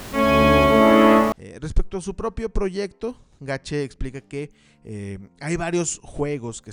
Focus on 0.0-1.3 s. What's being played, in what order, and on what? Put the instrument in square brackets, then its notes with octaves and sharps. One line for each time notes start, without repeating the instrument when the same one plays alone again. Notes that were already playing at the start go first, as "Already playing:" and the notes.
[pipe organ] D2 G#5 [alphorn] A3 [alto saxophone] C#4
[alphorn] A3 [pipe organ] D4 E4 G#4